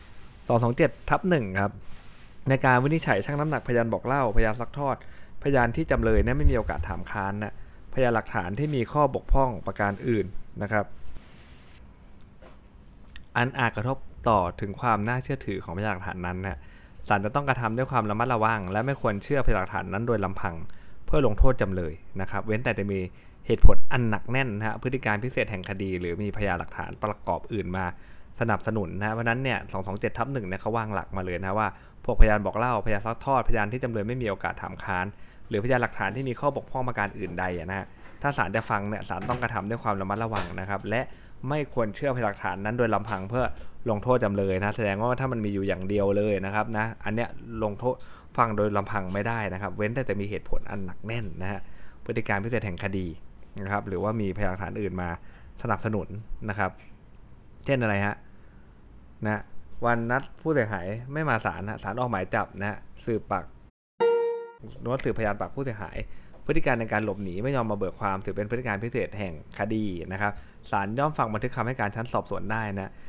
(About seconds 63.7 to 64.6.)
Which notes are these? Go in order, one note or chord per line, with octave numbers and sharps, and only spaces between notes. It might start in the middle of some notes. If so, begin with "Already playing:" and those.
A#4